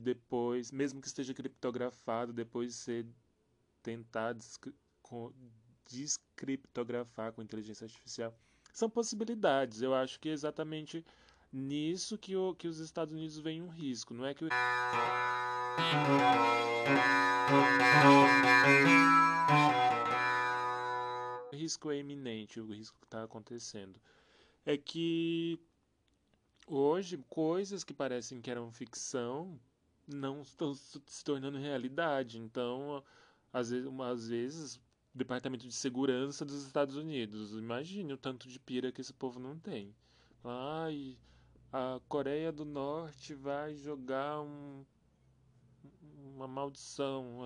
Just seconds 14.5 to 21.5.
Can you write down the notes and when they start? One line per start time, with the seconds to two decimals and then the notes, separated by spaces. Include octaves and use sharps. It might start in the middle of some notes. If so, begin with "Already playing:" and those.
Already playing: B2
14.93 A#2
15.06 B2
15.78 E3
15.91 D3
16.04 C#3
16.19 B2
16.32 A#2
16.86 C#3
16.95 B2
17.48 C#3
17.59 B2
17.79 B2
17.92 D3
18.01 C#3
18.21 B2
18.43 B2
18.64 C#3
18.85 E3
19.48 D3
19.69 B2
19.90 A#2
20.05 A#2
20.11 B2